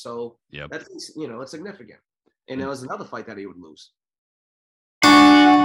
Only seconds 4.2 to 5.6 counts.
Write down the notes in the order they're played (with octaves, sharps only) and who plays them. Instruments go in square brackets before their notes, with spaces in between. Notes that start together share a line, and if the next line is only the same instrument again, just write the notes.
[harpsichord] D4 [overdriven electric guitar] F#4 [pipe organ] F#5 G#5 C#6